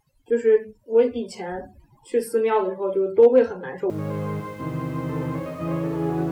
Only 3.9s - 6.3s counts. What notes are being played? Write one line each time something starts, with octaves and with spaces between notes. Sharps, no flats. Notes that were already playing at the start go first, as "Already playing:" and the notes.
Already playing: G#2 D#3
C#5
C5
E2 C3 D#3
A4
C5
C#5
D#5
E2 C#3 E3 D#5
C5
C#5
A4
G#4
F#4